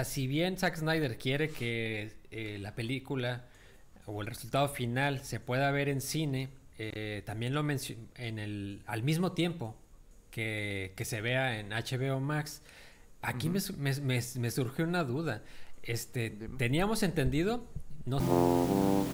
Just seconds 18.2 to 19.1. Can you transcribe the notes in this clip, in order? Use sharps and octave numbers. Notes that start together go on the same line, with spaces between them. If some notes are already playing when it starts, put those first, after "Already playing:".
Already playing: C2 C3 F3
F2
G2